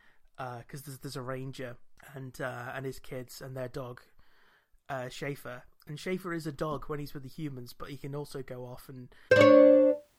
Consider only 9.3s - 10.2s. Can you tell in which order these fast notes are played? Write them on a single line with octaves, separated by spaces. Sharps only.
C5 D4 C#5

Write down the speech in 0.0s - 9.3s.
because there's there's a ranger and uh, and his kids and their dog uh, Schaeffer. And Schaeffer is a dog when he's with the humans, but he can also go off and